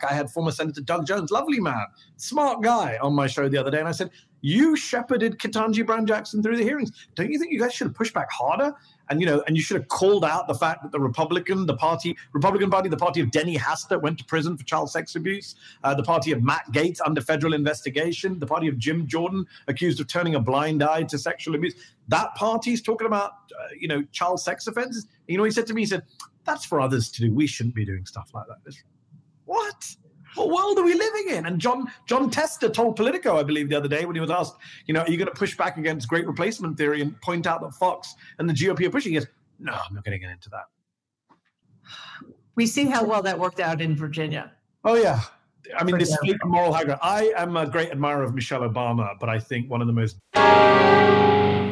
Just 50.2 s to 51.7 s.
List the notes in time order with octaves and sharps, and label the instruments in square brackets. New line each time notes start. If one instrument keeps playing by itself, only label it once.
[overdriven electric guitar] G2 B2 [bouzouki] G#3 C#4 A#4 [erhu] G4